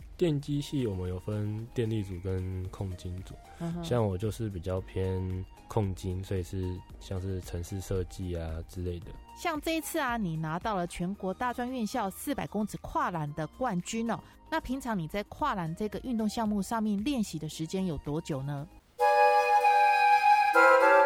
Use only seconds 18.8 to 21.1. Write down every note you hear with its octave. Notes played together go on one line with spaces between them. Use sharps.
B4 D5 G#5
G5 G#5
E4 B4 C5 F6
G4 C#5 A5